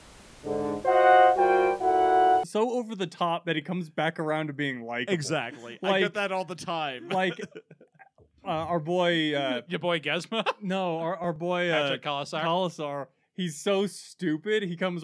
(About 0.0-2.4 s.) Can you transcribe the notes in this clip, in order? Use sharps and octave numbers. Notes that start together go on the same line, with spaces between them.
G#2 D3
F4 F#4 C5 D#5 F#5
G3 F4 F#4 A#4 C5 G5
A#2 E4 F#4 A4 F#5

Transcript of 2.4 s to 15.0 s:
so over the top that he comes back around to being like exactly. I get that all the time. Like uh, our boy. Uh, Your boy Gesma, no, our our boy uh, Patrick Colasour. Colasour. He's so stupid. He comes